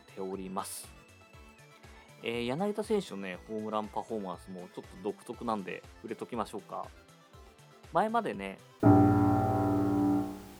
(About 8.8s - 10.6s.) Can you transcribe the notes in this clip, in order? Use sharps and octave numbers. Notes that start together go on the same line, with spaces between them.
A#1 G2